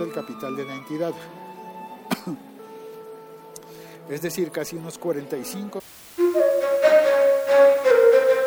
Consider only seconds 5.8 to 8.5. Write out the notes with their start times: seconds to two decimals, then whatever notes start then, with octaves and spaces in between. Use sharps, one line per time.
6.18 F4
6.34 D#5
6.40 C#5
6.61 C#5
6.83 D#5
7.04 C#5
7.48 C#5
7.85 C5
7.91 A#4
8.12 C5
8.28 C5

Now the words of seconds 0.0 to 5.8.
del capital de la entidad. es decir, casi unos 45